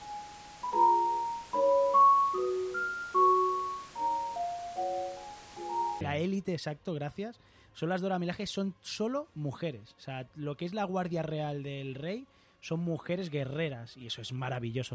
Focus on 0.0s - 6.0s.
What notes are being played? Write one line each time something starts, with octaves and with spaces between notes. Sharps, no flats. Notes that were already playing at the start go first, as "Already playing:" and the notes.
Already playing: G#5
B5
F4 G#4 B4 A#5
D#4 A#4 C#5 B5
C#6
F#4 B4 D#6
F6
F#4 B4 C#6
D#4 A#4 C#5 A#5
F5
F4 A#4 C#5 F#5
G#5
F4 G#4 B4 G#5
A#5
G#5